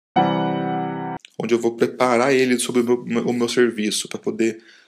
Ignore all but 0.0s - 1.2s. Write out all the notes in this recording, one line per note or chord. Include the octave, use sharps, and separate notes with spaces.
C3 E3 G3 F#5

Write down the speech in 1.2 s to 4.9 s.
onde eu vou preparar ele sobre o meu, o meu serviço para poder